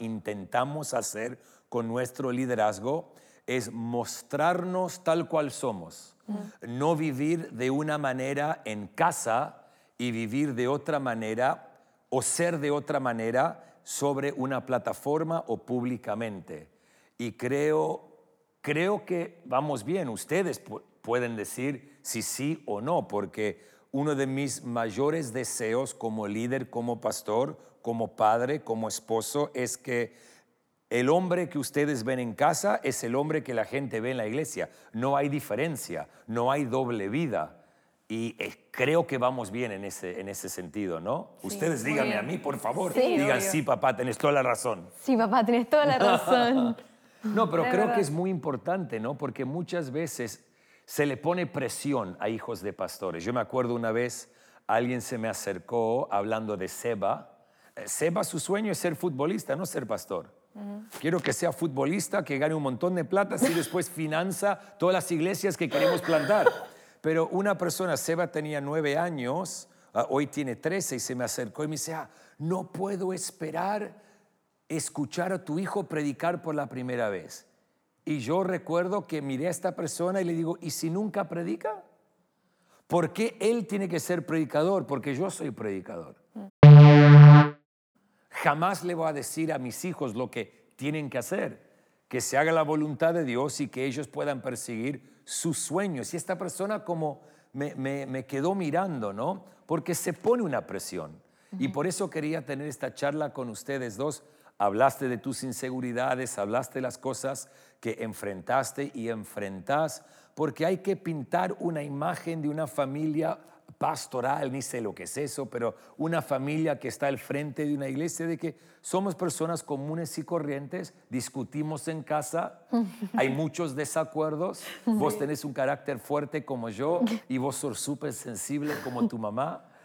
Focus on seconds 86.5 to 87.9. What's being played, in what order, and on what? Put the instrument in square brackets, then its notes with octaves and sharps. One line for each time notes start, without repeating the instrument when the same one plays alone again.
[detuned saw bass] D3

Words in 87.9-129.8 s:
Jamás le voy a decir a mis hijos lo que tienen que hacer, que se haga la voluntad de Dios y que ellos puedan perseguir sus sueños. Y esta persona como me, quedó mirando, ¿no? Porque se pone una presión. Y por eso quería tener esta charla con ustedes dos. Hablaste de tus inseguridades, hablaste de las cosas que enfrentaste y enfrentás, porque hay que pintar una imagen de una familia pastoral, ni sé lo que es eso, pero una familia que está al frente de una iglesia, de que somos personas comunes y corrientes, discutimos en casa, hay muchos desacuerdos, vos tenés un carácter fuerte como yo y vos sos súper sensible como tu mamá,